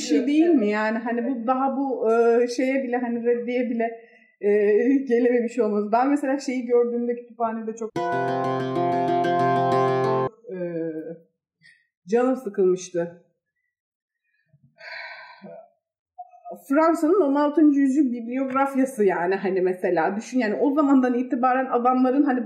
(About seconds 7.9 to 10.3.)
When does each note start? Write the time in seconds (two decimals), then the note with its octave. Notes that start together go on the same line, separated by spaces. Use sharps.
7.96 F3 B4
8.12 C3
8.28 C4
8.44 C3
8.60 C4
8.75 F3
8.92 C3
9.08 F3
9.24 F3 C5
9.39 C3
9.56 C4
9.72 C3
9.88 C4
10.04 A3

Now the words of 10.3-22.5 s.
e, canım sıkılmıştı. Fransa'nın 16. yüzyıl bibliografyası yani hani mesela düşün yani o zamandan itibaren adamların hani